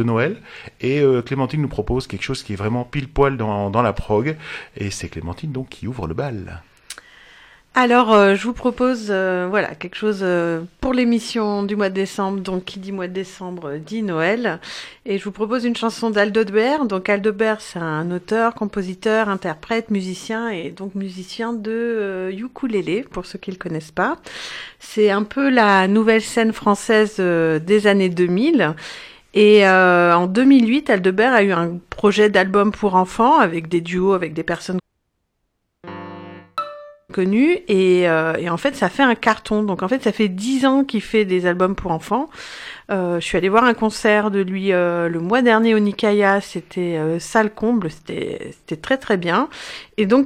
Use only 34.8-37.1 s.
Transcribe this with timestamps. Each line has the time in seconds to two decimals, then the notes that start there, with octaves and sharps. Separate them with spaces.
35.84 G2 F3
36.58 D5 E6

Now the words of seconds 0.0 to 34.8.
Noël. Et Clémentine nous propose quelque chose qui est vraiment pile poil dans, dans la prog, et c'est Clémentine donc qui ouvre le bal. Alors, euh, je vous propose, euh, voilà, quelque chose euh, pour l'émission du mois de décembre. Donc, qui dit mois de décembre dit Noël. Et je vous propose une chanson d'Aldebert. Donc, Aldebert, c'est un auteur, compositeur, interprète, musicien et donc musicien de ukulélé, pour ceux qui le connaissent pas. C'est un peu la nouvelle scène française des années 2000. Et euh, en 2008, Aldebert a eu un projet d'album pour enfants avec des duos avec des personnes